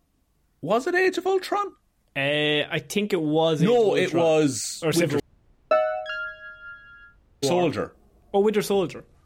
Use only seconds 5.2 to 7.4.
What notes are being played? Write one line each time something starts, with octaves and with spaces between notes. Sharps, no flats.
D#5 F#5 E6
F6 G#6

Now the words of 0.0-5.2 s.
was it Age of Ultron? Uh, I think it was. Age No, it was Or Winter.